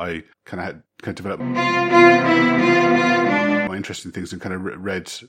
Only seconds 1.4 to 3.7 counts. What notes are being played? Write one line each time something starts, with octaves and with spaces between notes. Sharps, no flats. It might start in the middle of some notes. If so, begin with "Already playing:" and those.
Already playing: C3 F3 G#3 B3
F4
C3 E3 B3 F4
E4
F4
F4
B2 G#3 B3 D4